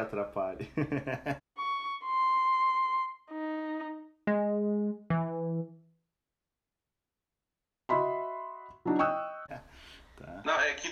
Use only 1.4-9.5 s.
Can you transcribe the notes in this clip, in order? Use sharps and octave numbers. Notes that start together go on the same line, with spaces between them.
C#6
C6
D#4
G#3
E3
F#4 D#5 E5 B5 C6
F#3 D4 D#4
D#5 G5 C#6 D#6 E6 F#6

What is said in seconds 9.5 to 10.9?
tá. Não, é que